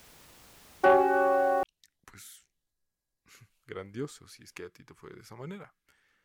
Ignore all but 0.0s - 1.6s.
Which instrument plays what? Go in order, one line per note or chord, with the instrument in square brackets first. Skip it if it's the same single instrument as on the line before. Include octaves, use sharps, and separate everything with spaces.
[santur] C#4 F#4 G4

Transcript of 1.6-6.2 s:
pues grandioso si es que a ti te fue de esa manera.